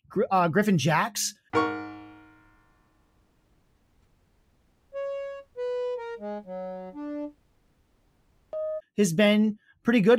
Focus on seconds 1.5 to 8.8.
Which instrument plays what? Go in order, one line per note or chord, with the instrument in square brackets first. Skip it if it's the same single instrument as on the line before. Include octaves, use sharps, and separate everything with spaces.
[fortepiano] G#2 A#4 C#6
[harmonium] C#5
B4
A#4
G#3
F#3
D4
[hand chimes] D#5